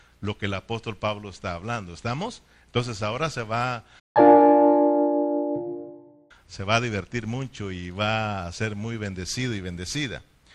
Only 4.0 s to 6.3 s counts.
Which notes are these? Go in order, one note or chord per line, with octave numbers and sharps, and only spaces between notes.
D4 F4 A#4 D5 G#5 A5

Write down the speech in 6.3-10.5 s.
se va a divertir mucho y va a ser muy bendecido y bendecida.